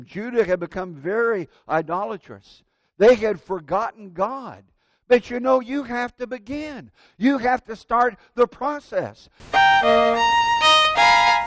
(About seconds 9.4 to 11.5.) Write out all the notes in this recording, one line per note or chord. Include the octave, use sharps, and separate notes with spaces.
G5 A#5
A#3 D#5
A#5
D#5
F5 G#5 A#5 B5